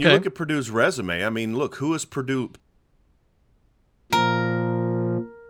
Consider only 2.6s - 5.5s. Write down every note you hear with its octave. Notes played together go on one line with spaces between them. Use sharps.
A#2 F3 A#4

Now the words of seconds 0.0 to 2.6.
you look at Purdue's resume. I mean, look, who is Purdue?